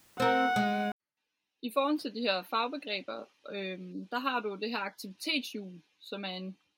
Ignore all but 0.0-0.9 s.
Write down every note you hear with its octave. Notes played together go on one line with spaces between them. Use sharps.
C4 A#4 F#5
G#3